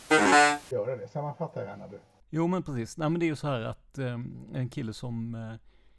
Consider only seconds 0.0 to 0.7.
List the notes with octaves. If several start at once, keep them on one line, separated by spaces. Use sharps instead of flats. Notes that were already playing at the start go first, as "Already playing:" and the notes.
D#3
G#2
F#2
D3